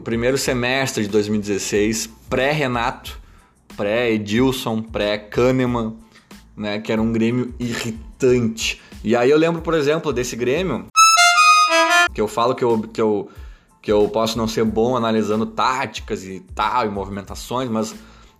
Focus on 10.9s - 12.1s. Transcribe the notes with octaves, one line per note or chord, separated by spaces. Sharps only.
E6
F5
D#6
E4
F4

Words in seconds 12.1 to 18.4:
que eu falo que eu, que eu, que eu posso não ser bom analisando táticas e tal, e movimentações, mas